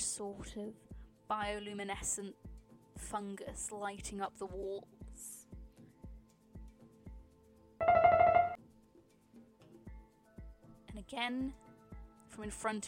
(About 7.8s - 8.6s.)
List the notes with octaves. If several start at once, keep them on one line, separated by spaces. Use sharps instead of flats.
E5
F5
E5
F5
E5
F5
E5
F5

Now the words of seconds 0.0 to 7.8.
sort of bioluminescent fungus lighting up the walls.